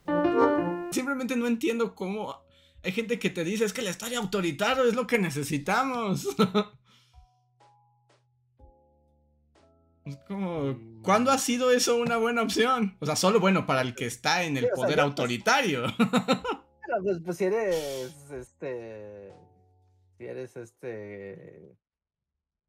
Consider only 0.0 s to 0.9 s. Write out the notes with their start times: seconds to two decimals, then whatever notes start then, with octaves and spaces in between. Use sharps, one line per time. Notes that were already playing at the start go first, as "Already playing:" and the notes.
0.08 F3 D4
0.24 F4
0.33 C4 G4 A#4
0.41 D4
0.58 F3 F4